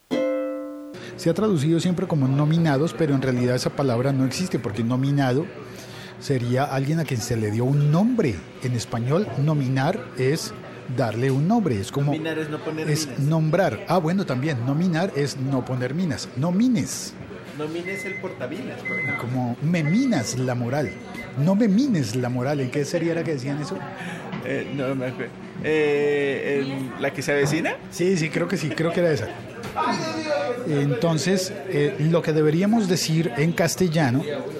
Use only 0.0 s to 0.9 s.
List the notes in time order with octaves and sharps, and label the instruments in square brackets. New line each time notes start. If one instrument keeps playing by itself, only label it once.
[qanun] D4 C5 E5